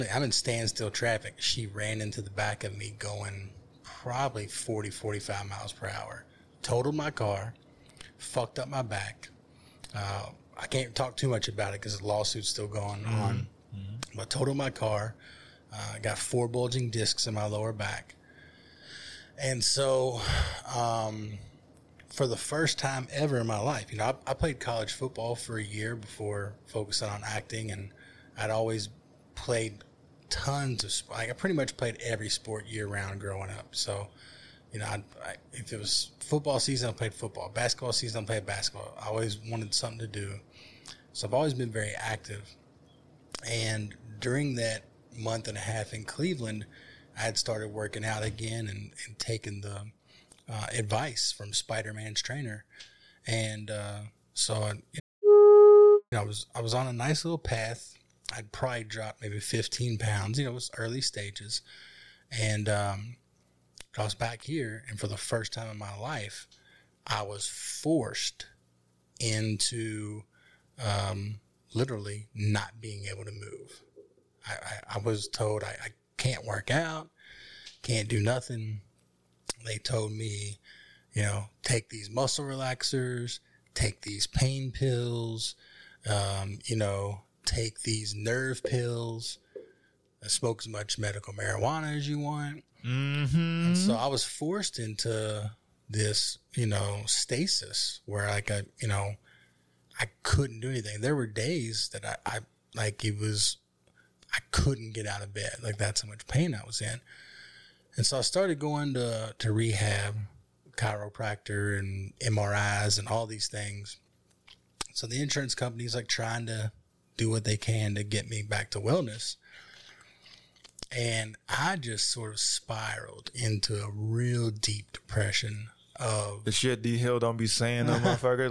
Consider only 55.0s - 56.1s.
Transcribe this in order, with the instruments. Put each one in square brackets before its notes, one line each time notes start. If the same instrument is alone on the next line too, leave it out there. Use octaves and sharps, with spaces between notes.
[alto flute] G#4